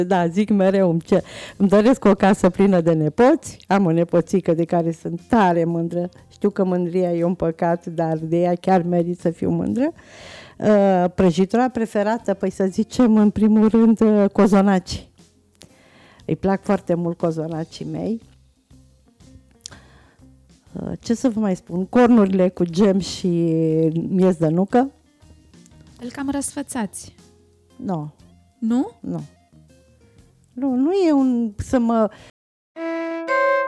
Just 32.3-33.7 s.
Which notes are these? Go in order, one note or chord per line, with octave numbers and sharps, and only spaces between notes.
E4
C5 C#5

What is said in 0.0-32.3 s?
Da, zic mereu îmi, ce. îmi doresc o casă plină de nepoți. Am o nepoțică de care sunt tare mândră. Știu că mândria e un păcat, dar de ea chiar merit să fiu mândră. Uh, prăjitura preferată, păi să zicem, în primul rând, uh, cozonaci. Îi plac foarte mult cozonacii mei. Uh, ce să vă mai spun, cornurile cu gem și miez de nucă. Îl cam răsfățați. Nu. Nu? Nu. Nu, nu e un să mă